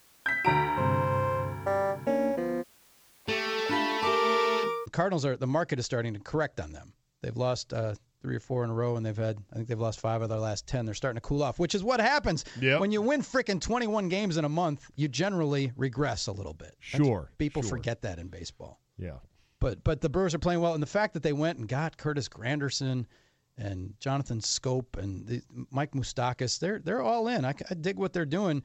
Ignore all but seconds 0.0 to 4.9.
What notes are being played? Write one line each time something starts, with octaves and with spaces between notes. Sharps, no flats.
G6 B6
D2 F#4 A#5 B6 D7
G2 C3 C5
G3
A#3 C#4 D4
F3 B3
A3 G4 A4
D4 F4 G4 A5 B5
G4 A#4 G#5 A5 D6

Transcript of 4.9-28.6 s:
The Cardinals are the market is starting to correct on them. They've lost uh, three or four in a row, and they've had I think they've lost five of their last ten. They're starting to cool off, which is what happens Yep. when you win freaking twenty one games in a month. You generally regress a little bit. That's- Sure, people sure. forget that in baseball. Yeah. But but the Brewers are playing well, and the fact that they went and got Curtis Granderson and Jonathan Schoop and the, Mike Moustakas, they're they're all in. I, I dig what they're doing.